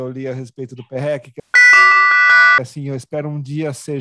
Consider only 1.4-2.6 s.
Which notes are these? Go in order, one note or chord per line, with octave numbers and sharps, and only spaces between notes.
F#6 B6
D6
D6
F#6
F#6